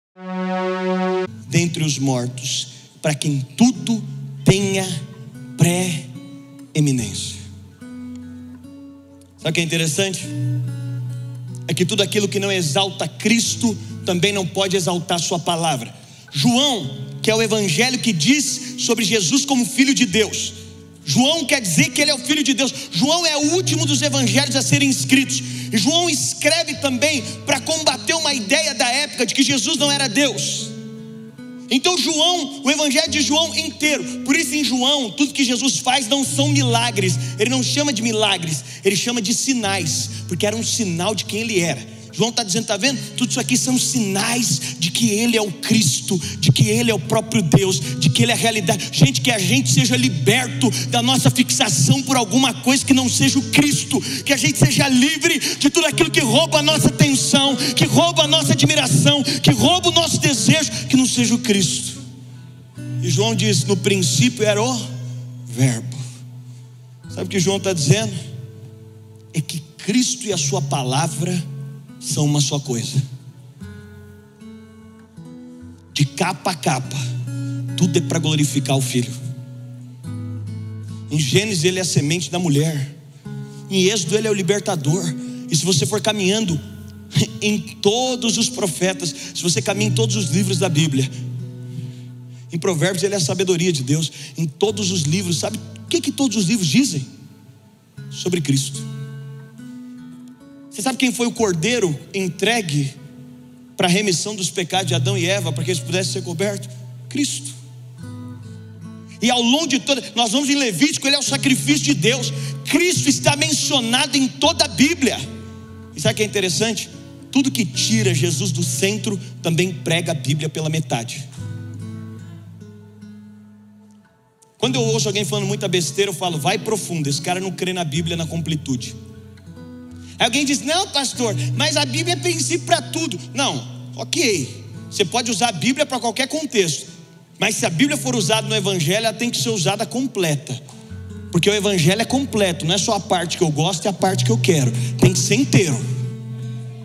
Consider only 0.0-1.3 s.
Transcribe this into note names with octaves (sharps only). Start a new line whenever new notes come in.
F#3